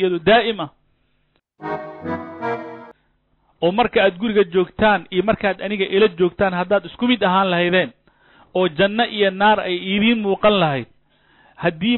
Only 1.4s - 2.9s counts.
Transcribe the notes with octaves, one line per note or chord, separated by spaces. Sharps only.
E2 D#3 G#3 D#4 F#4
F#2 E3 B3 E4
B2 A#3 E4 A#4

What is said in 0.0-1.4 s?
iyadoo daa'im ah